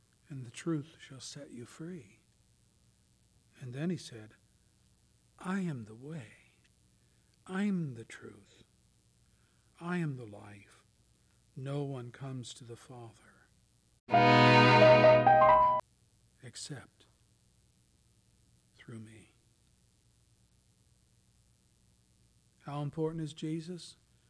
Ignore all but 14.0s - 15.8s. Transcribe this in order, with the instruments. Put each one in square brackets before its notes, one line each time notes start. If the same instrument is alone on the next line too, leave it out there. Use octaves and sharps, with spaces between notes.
[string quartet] B2 G#3 B3 D#4 [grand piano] F5
[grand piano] D#5
D#5
G5
C6
B5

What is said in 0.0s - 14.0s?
and the truth shall set you free. And then he said, I am the way. I am the truth. I am the life. No one comes to the Father